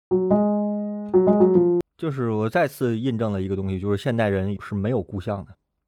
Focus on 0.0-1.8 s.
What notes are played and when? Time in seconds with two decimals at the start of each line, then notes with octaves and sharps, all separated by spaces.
0.11 F#3
0.31 G#3
1.14 F#3
1.27 G#3
1.40 F#3
1.55 F3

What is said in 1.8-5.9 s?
就是我再次印证了一个东西，就是现代人是没有故乡的。